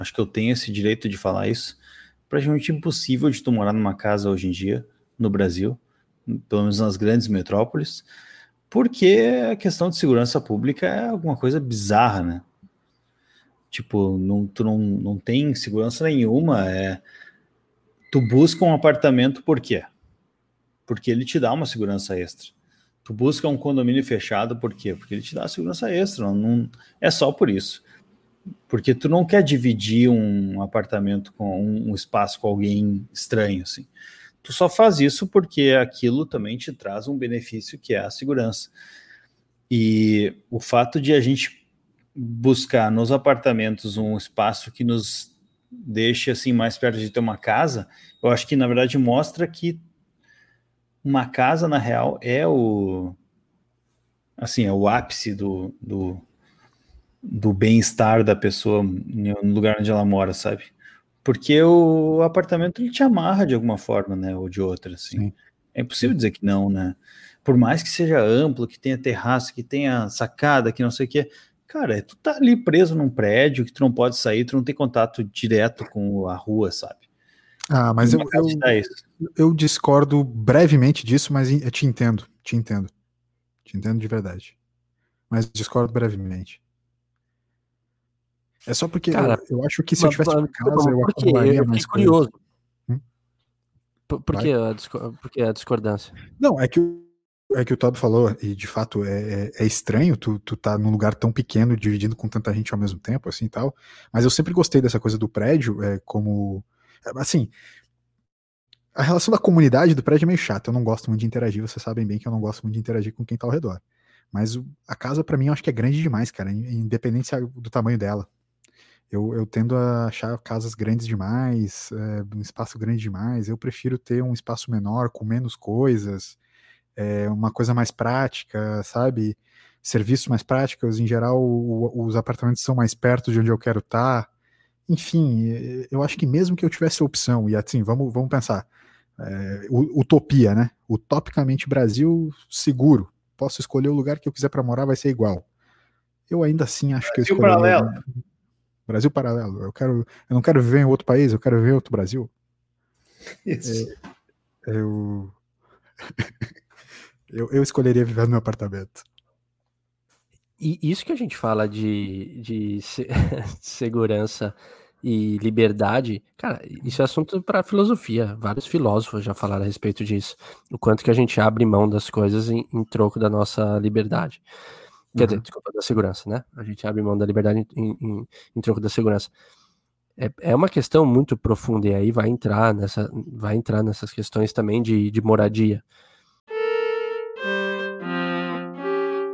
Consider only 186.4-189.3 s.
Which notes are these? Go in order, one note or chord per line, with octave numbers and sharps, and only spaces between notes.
A4 A#4
G3 C5
F3 C4
C#4 G4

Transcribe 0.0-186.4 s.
Acho que eu tenho esse direito de falar isso. Praticamente impossível de tu morar numa casa hoje em dia no Brasil, pelo menos nas grandes metrópoles, porque a questão de segurança pública é alguma coisa bizarra, né? Tipo, não, tu não, não tem segurança nenhuma, é tu busca um apartamento por quê? Porque ele te dá uma segurança extra. Tu busca um condomínio fechado por quê? Porque ele te dá segurança extra. Não, não- é só por isso. Porque tu não quer dividir um apartamento com um, um espaço com alguém estranho, assim. Tu só faz isso porque aquilo também te traz um benefício que é a segurança. E o fato de a gente buscar nos apartamentos um espaço que nos deixe assim mais perto de ter uma casa, eu acho que na verdade mostra que uma casa na real é o assim é o ápice do, do, do bem-estar da pessoa no lugar onde ela mora, sabe? Porque o apartamento ele te amarra de alguma forma, né, ou de outra, assim. Sim. É impossível dizer que não, né? Por mais que seja amplo, que tenha terraço, que tenha sacada, que não sei o quê, cara, tu tá ali preso num prédio que tu não pode sair, tu não tem contato direto com a rua, sabe? Ah, mas eu, casa eu, isso. eu discordo brevemente disso, mas eu te entendo, te entendo. Te entendo de verdade. Mas discordo brevemente. É só porque Cara, eu, eu acho que se eu Mas, tivesse uma mas, casa, eu acumularia Eu mais curioso. Hum? Por, por que a, por que a discordância? Não, é que, o- é que o Todd falou, e de fato é, é, é estranho tu, tu tá num lugar tão pequeno, dividindo com tanta gente ao mesmo tempo, assim tal. Mas eu sempre gostei dessa coisa do prédio, é, como. é, Assim. A relação da comunidade do prédio é meio chata. Eu não gosto muito de interagir. Vocês sabem bem que eu não gosto muito de interagir com quem tá ao redor. Mas a casa, pra mim, eu acho que é grande demais, cara, in- independente se- do tamanho dela. Eu, eu tendo a achar casas grandes demais, é, um espaço grande demais. Eu prefiro ter um espaço menor, com menos coisas, é, uma coisa mais prática, sabe? Serviços mais práticos. Em geral, o- os apartamentos são mais perto de onde eu quero estar. Enfim, eh, eu acho que mesmo que eu tivesse a opção, e assim, vamos, vamos pensar, é, utopia, né? Utopicamente Brasil seguro. Posso escolher o lugar que eu quiser para morar, vai ser igual. Eu ainda assim acho que eu escolheria paralelo. Brasil paralelo. Eu quero, eu não quero viver em outro país, eu quero viver em outro Brasil. Isso. Eu. eu, eu escolheria viver no apartamento. E isso que a gente fala de, de se- segurança e liberdade, cara, isso é assunto para filosofia. Vários filósofos já falaram a respeito disso. O quanto que a gente abre mão das coisas em, em troco da nossa liberdade. Quer dizer, Uhum. desculpa, da segurança, né? A gente abre mão da liberdade em, em, em troco da segurança. É, é uma questão muito profunda, e aí vai entrar, nessa, vai entrar nessas questões também de, de moradia.